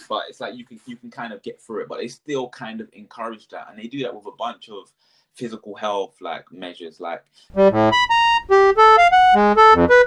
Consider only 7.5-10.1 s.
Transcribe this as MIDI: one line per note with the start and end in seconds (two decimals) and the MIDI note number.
7.56 7.68 55
7.71 7.89 45
7.92 8.04 83
8.10 8.37 82
8.51 8.70 67
8.77 8.96 69
8.98 9.08 77
9.12 9.34 78
9.35 9.52 56
9.57 9.74 69
9.74 9.85 41
9.90 10.02 71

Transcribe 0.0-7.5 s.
But it's like you can you can kind of get through it, but they still kind of encourage that, and they do that with a bunch of physical health like measures. Like